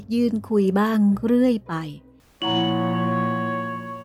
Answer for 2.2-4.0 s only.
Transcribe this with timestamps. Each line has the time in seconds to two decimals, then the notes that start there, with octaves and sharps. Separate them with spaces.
2.42 A#2 F3 E4 C#5 F#5 A#5 F#7
2.95 C#5